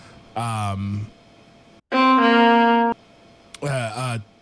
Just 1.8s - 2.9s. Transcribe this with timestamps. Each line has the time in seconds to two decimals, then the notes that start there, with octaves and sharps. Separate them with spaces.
1.92 C4
2.21 A#3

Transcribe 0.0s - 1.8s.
um,